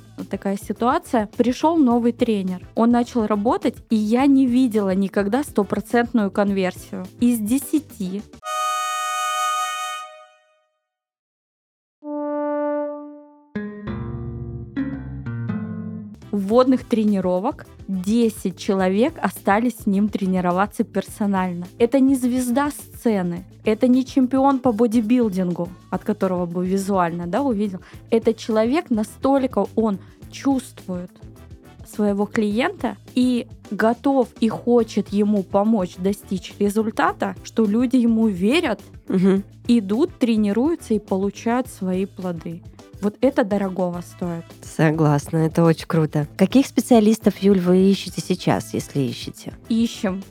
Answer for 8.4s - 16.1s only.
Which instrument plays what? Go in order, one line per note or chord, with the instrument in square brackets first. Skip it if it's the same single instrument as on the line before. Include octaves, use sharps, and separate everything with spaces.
[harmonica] D#5 F#5
[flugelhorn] D4
[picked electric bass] G#3
F1 C#2 A#2
D2 C4 C#4
C2
A#2
G#2 F3 G#3 A3